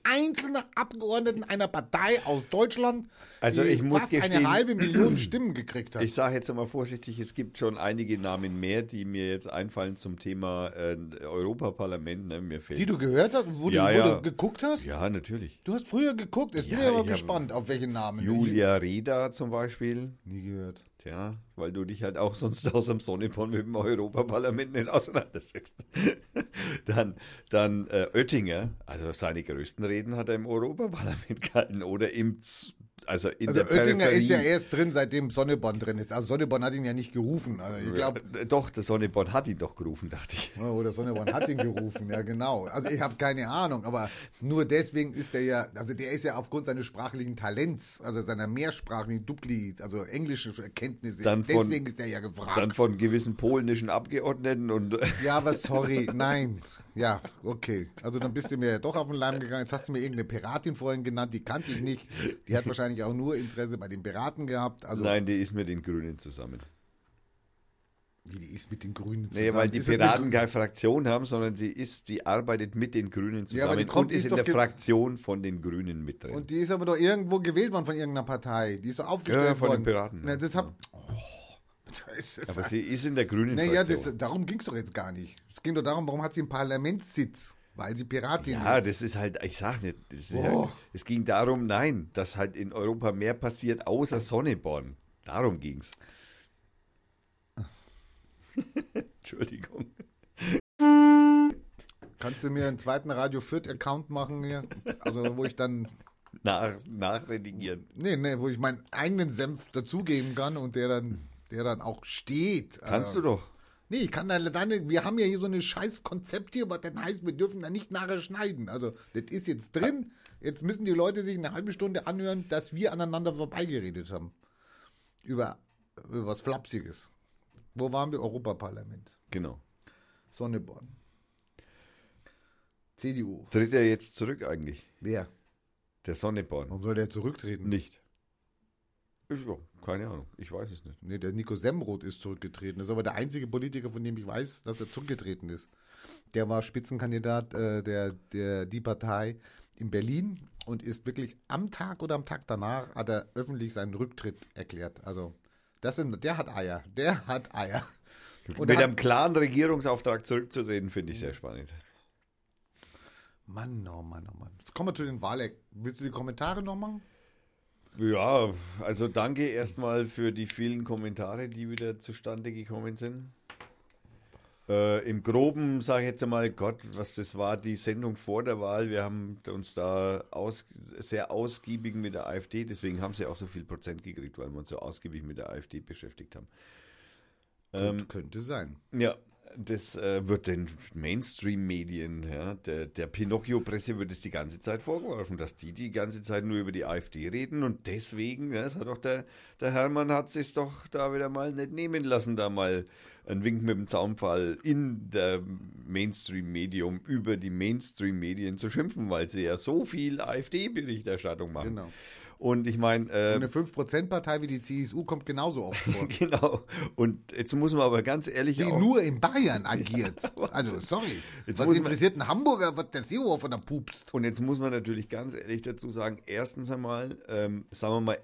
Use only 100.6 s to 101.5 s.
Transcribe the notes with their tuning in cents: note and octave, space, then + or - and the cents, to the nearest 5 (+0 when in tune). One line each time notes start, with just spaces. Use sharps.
D4 +5